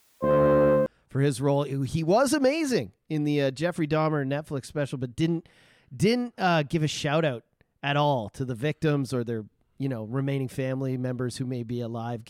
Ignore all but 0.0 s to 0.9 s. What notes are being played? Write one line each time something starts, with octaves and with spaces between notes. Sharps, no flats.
D2 C5